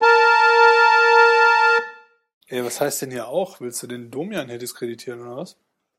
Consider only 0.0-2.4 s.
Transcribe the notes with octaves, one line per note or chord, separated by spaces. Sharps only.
A#4 A5